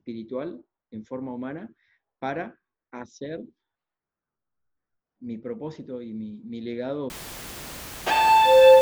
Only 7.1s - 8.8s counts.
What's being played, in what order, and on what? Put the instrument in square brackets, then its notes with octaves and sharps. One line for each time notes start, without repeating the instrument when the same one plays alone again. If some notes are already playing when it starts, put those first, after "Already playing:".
[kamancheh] A5
[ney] C5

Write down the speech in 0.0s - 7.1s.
espiritual en forma humana, para hacer mi propósito y mi, legado